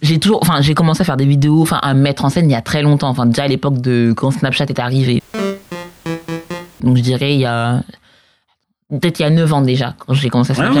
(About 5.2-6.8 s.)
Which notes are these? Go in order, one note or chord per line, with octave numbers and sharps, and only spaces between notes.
A3
G3
F3
E3
E3
F3